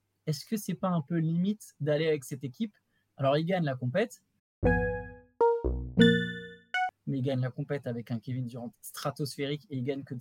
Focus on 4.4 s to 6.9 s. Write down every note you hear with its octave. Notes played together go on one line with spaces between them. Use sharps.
G#1 F2 B3 G#5
A#4
B1
A#1 F2 A#3 F#6 A6
F#5